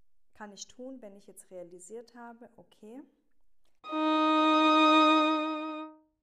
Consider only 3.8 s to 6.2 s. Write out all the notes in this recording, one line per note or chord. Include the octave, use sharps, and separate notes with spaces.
D#4 D#6